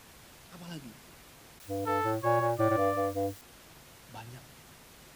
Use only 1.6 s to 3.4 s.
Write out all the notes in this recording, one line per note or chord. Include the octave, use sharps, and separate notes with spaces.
G2
G2 A4
A2
A#2 C#5
A#2
A2 D5
A2
G2
G2
G2